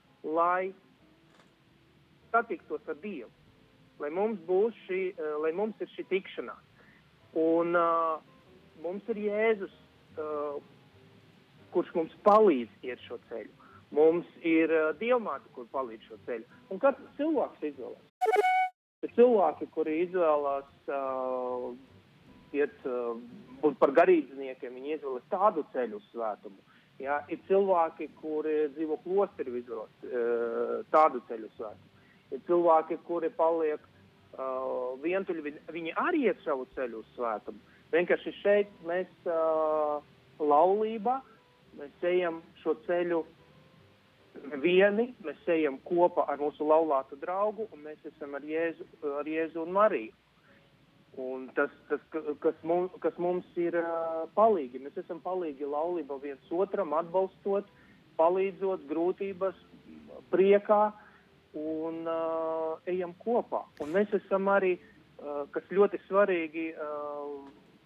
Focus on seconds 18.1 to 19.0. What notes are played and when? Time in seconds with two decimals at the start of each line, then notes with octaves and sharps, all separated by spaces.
18.22 F#5
18.27 A4
18.32 F#5
18.37 G#4
18.42 F#5